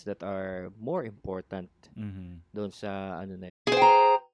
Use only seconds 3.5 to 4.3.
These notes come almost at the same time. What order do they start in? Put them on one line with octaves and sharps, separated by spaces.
G#4 C5 G5 A#5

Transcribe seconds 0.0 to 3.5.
that are more important Mhm. doon sa ano na